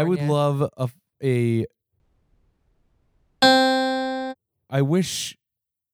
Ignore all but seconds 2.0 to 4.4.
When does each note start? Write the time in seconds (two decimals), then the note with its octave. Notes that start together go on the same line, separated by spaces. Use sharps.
3.42 C4